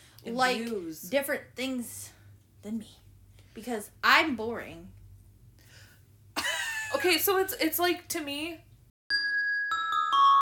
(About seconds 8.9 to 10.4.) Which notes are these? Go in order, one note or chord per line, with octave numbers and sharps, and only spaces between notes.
G#6
E6
D#6
C#6